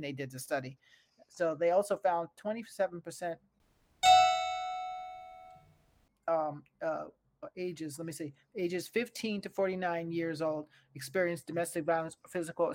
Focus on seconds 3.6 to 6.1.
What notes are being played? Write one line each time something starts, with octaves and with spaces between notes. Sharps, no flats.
E5 F#5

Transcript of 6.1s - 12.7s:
um, uh, ages, let me see, ages 15 to 49 years old experienced domestic violence, physical or